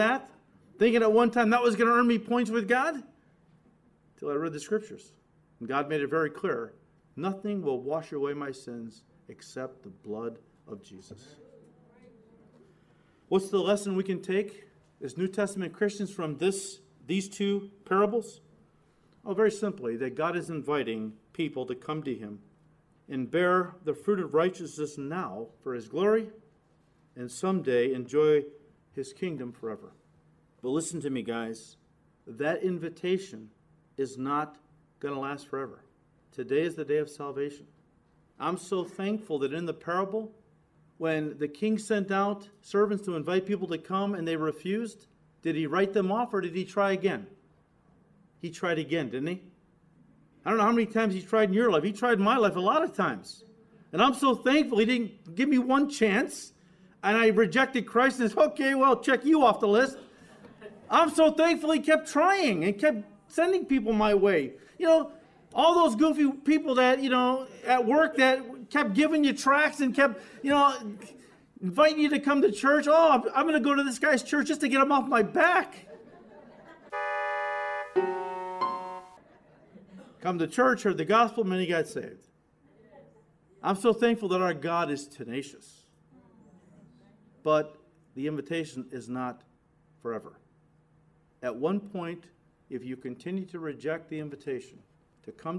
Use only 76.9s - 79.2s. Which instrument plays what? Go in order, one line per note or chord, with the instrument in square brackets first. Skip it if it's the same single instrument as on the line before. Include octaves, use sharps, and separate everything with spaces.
[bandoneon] G#4 B4 D5
[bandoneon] F#3 [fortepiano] F#4 G4
[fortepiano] C6